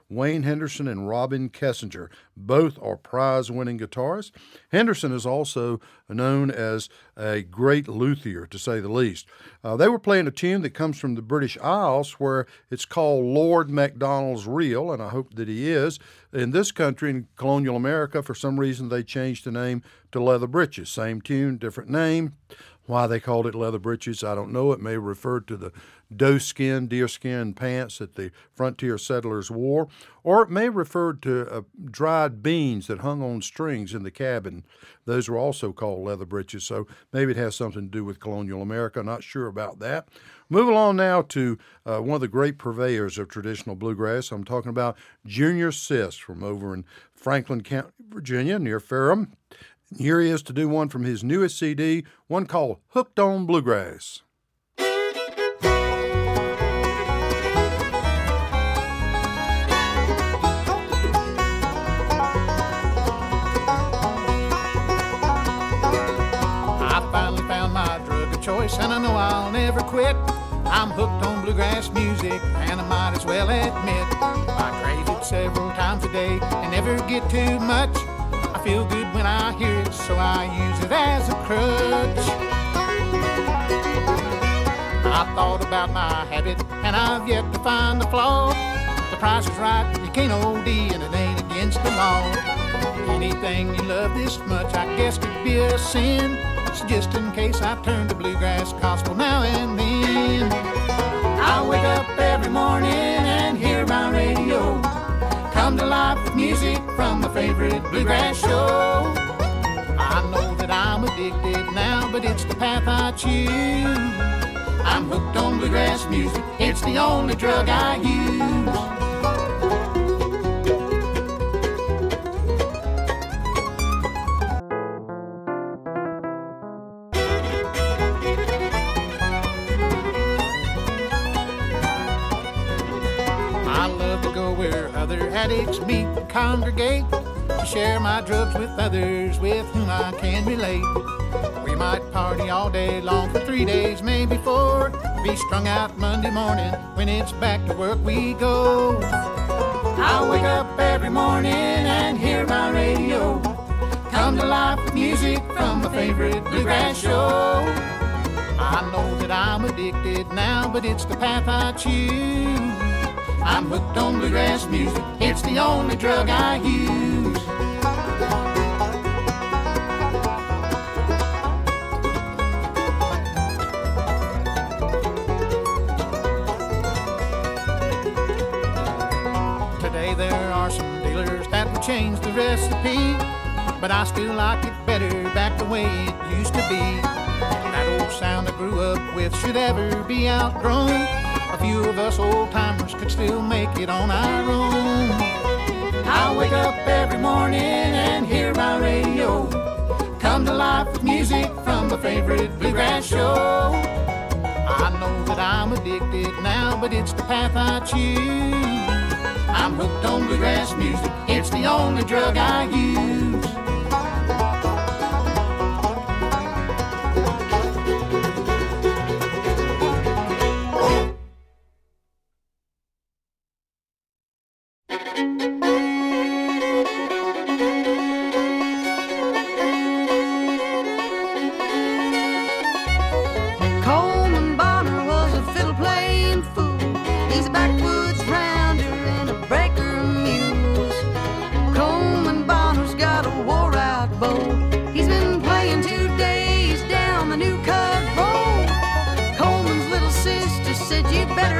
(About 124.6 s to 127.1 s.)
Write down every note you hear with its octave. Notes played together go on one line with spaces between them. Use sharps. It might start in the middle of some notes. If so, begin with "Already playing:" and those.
Already playing: F3
A2 G#4 B4
F3
C3 D4 F4
E3 E4
F4
E4
C3 E4
G#3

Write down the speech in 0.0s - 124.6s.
Wayne Henderson and Robin Kessinger. Both are prize winning guitarists. Henderson is also known as a great luthier, to say the least. Uh, they were playing a tune that comes from the British Isles where it's called Lord MacDonald's Reel, and I hope that he is. In this country, in colonial America, for some reason, they changed the name to Leather Breeches. Same tune, different name. Why they called it leather breeches, I don't know. It may refer to the doeskin, deerskin pants that the frontier settlers wore, or it may refer to uh, dried beans that hung on strings in the cabin. Those were also called leather breeches, so maybe it has something to do with colonial America. Not sure about that. Move along now to uh, one of the great purveyors of traditional bluegrass. I'm talking about Junior Sisk from over in Franklin County, Virginia, near Ferrum. Here he is to do one from his newest CD, one called Hooked on Bluegrass. Choice, and I know I'll never quit. I'm hooked on bluegrass music, and I might as well admit I crave it several times a day and never get too much. Feel good when I hear it, so I use it as a crutch. I thought about my habit, and I've yet to find the flaw. The price is right, you can't OD, and it ain't against the law. Anything you love this much, I guess could be a sin. So just in case I turn to bluegrass gospel now and then. I wake up every morning and hear my radio. Come to life with music from my favorite bluegrass show. I know that I'm addicted now, but it's the path I choose. I'm hooked on bluegrass music, it's the only drug I use.